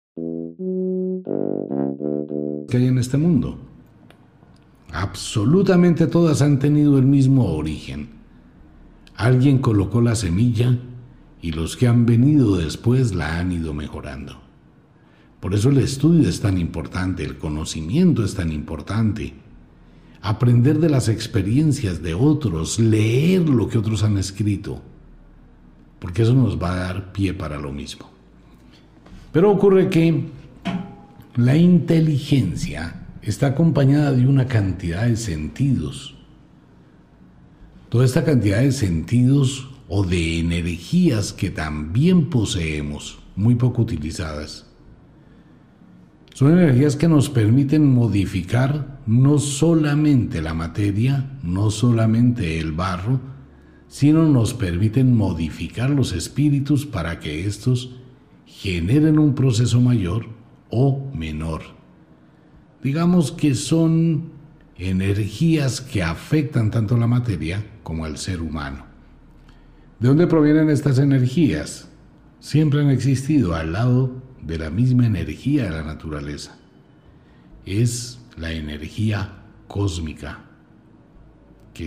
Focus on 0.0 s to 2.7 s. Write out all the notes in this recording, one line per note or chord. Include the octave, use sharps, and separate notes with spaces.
E2
F#3
G1
C#2
D2
D2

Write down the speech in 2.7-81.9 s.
que hay en este mundo. Absolutamente todas han tenido el mismo origen. Alguien colocó la semilla y los que han venido después la han ido mejorando. Por eso el estudio es tan importante, el conocimiento es tan importante. Aprender de las experiencias de otros, leer lo que otros han escrito. porque eso nos va a dar pie para lo mismo. Pero ocurre que la inteligencia está acompañada de una cantidad de sentidos. Toda esta cantidad de sentidos o de energías que también poseemos, muy poco utilizadas, son energías que nos permiten modificar no solamente la materia, no solamente el barro, sino nos permiten modificar los espíritus para que éstos generen un proceso mayor o menor. Digamos que son energías que afectan tanto la materia como al ser humano. ¿De dónde provienen estas energías? Siempre han existido al lado de la misma energía de la naturaleza. Es la energía cósmica que